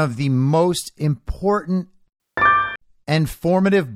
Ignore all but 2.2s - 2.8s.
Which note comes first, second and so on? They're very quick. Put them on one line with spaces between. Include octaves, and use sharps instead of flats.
A6 D6 G6